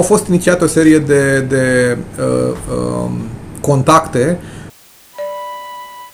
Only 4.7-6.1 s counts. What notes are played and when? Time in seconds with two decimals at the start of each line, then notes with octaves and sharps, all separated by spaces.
5.18 D5 B5